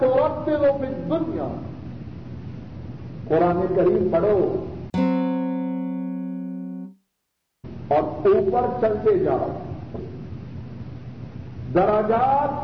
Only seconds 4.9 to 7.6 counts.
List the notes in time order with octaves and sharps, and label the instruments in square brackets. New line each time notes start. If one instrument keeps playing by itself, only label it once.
[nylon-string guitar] F#3 C4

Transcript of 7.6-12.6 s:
اور اوپر چلتے جاؤ۔ دراجات